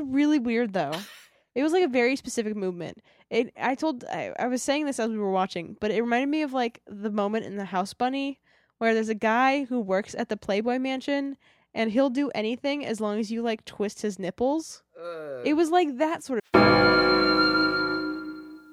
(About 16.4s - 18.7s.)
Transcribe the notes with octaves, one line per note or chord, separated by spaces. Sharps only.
G#1 B2 F#3 D#4 F6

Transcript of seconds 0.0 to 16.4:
really weird though. It was like a very specific movement. It I told I, I was saying this as we were watching, but it reminded me of like the moment in the House Bunny where there's a guy who works at the Playboy Mansion and he'll do anything as long as you like twist his nipples. It was like that sort